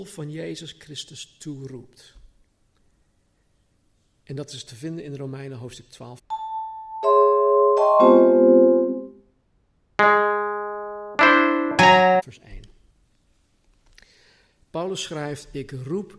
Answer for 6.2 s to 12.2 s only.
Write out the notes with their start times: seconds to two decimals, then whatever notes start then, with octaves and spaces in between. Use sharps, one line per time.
6.30 A5
7.03 G#4 C#5 E5 C6
7.77 D#5 E5 G5 A5 C6 C#6
7.99 G#3 B3 C4 F4 G4 C5
9.99 G#3
11.19 D4 E4 C5
11.79 F#3 G#5 A#5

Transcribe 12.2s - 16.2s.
vers 1. Paulus schrijft: Ik roep